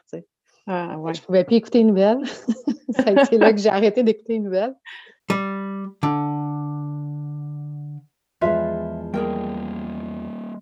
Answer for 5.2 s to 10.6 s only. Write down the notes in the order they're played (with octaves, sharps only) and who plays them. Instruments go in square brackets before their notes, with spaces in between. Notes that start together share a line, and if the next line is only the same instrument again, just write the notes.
[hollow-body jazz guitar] G3
D3
[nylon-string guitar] E2 F3 G#3 [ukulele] F4 B4 E5
[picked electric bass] G3 A#3 [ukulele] G#4 A#4 G5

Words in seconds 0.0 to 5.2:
tu sais. Ah ouais. Je ne pouvais plus écouter les nouvelles. ça a été là que j'ai arrêté d'écouter les nouvelles.